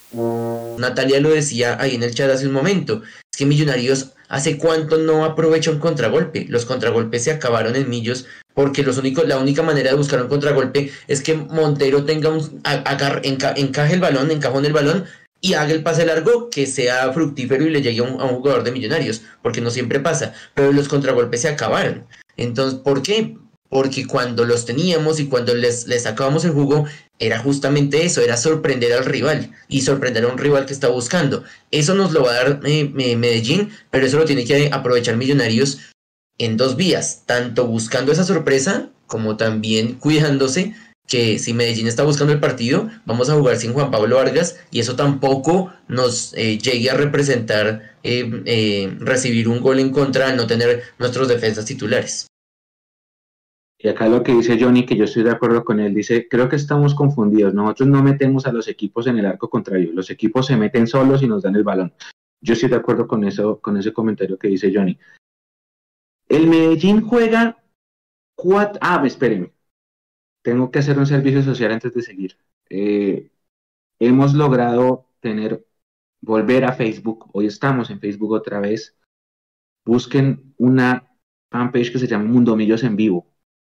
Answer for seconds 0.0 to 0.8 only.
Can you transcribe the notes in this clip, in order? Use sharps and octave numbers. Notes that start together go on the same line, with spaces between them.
A#2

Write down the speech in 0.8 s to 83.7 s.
Natalia lo decía ahí en el chat hace un momento. Es que Millonarios hace cuánto no aprovecha un contragolpe. Los contragolpes se acabaron en Millos porque los únicos, la única manera de buscar un contragolpe es que Montero tenga un encaje el balón, encajone el balón y haga el pase largo que sea fructífero y le llegue a un, jugador de millonarios, porque no siempre pasa, pero los contragolpes se acabaron. Entonces, ¿por qué? Porque cuando los teníamos y cuando les, les sacábamos el jugo, era justamente eso, era sorprender al rival y sorprender a un rival que está buscando. Eso nos lo va a dar eh, Medellín, pero eso lo tiene que aprovechar Millonarios en dos vías, tanto buscando esa sorpresa como también cuidándose que si Medellín está buscando el partido, vamos a jugar sin Juan Pablo Vargas y eso tampoco nos eh, llegue a representar eh, eh, recibir un gol en contra al no tener nuestros defensas titulares. Y acá lo que dice Johnny, que yo estoy de acuerdo con él, dice, creo que estamos confundidos, nosotros no metemos a los equipos en el arco contrario, los equipos se meten solos y nos dan el balón. Yo estoy de acuerdo con eso, con ese comentario que dice Johnny. El Medellín juega cuatro. Ah, espérenme. Tengo que hacer un servicio social antes de seguir. Eh, hemos logrado tener, volver a Facebook. Hoy estamos en Facebook otra vez. Busquen una fanpage que se llama Mundo Millos en Vivo.